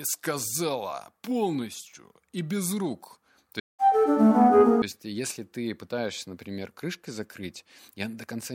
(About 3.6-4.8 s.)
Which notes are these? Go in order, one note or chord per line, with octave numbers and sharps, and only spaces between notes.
G5
A4
D4
A3
B3
G#4
A#3